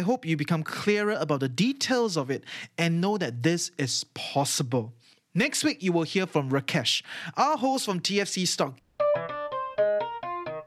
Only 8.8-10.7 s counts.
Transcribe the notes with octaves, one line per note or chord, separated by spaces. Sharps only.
D5
E3
D4
C5
G#3
A#4
F4
D#3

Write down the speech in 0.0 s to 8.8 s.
hope you become clearer about the details of it and know that this is possible. Next week, you will hear from Rakesh, our host from TFC Stock